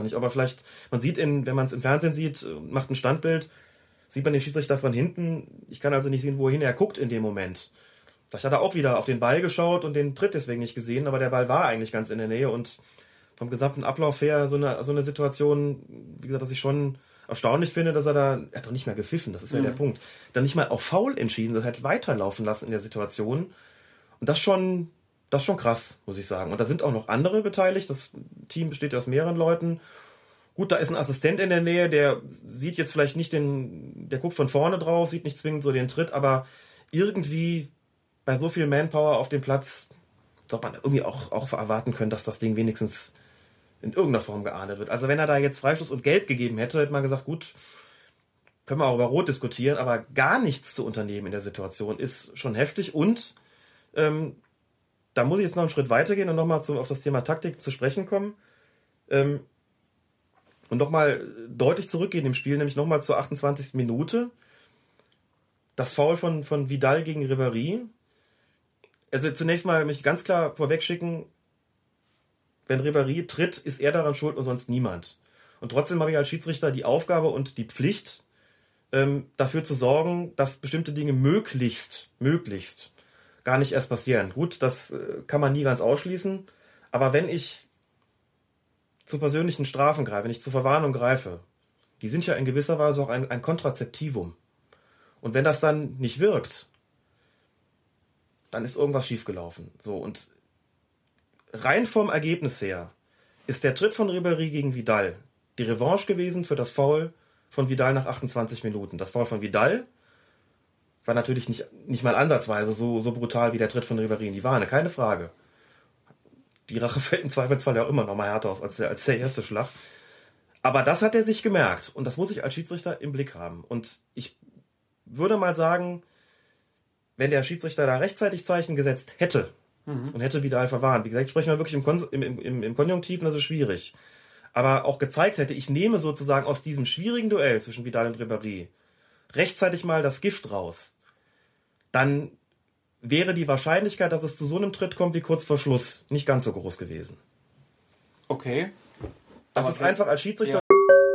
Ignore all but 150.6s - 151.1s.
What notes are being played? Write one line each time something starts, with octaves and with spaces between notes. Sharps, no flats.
G4
C#5